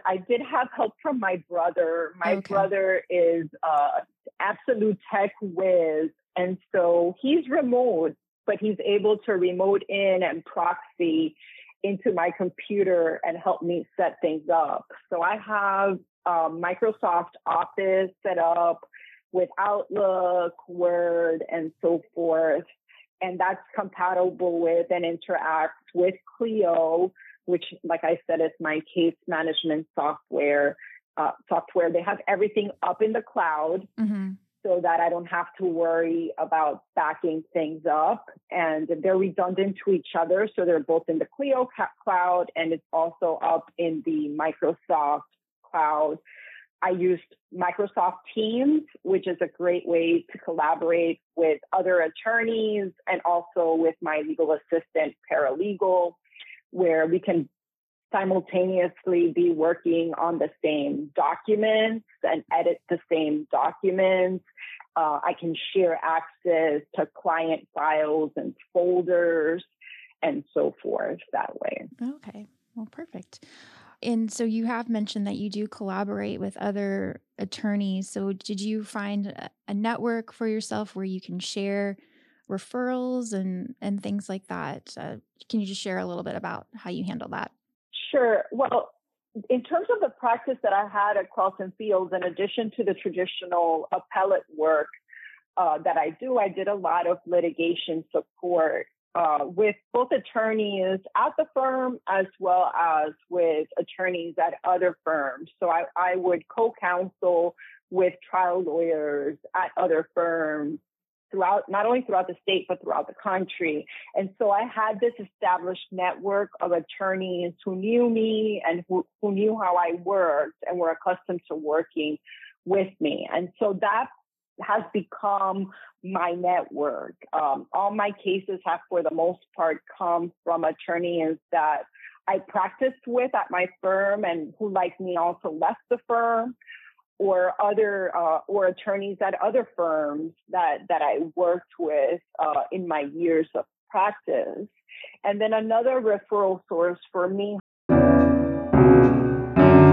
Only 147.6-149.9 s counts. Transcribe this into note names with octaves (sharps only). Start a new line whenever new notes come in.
E2 C#3 E3 D5
C#2 B2
F#2 D3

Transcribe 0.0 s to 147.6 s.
I did have help from my brother. My okay. brother is uh, absolute tech whiz, and so he's remote, but he's able to remote in and proxy into my computer and help me set things up. So I have um, Microsoft Office set up with Outlook, Word, and so forth. And that's compatible with and interacts with Clio, which, like I said, is my case management software. Uh, software. They have everything up in the cloud. Mm-hmm so that I don't have to worry about backing things up. And they're redundant to each other. So they're both in the Clio cloud and it's also up in the Microsoft cloud. I used Microsoft Teams, which is a great way to collaborate with other attorneys and also with my legal assistant paralegal, where we can simultaneously be working on the same documents and edit the same documents. Uh, I can share access to client files and folders and so forth that way. Okay. Well, perfect. And so you have mentioned that you do collaborate with other attorneys. So did you find a network for yourself where you can share referrals and and things like that? Uh, can you just share a little bit about how you handle that? Sure. Well, in terms of the practice that I had at Carlton Fields, in addition to the traditional appellate work uh, that I do, I did a lot of litigation support uh, with both attorneys at the firm as well as with attorneys at other firms. So I, I would co-counsel with trial lawyers at other firms throughout, not only throughout the state, but throughout the country. And so I had this established network of attorneys who knew me and who, who knew how I worked and were accustomed to working with me. And so that has become my network. Um, all my cases have, for the most part, come from attorneys that I practiced with at my firm and who, like me, also left the firm or other uh, or attorneys at other firms that that I worked with uh, in my years of practice. And then another referral source for me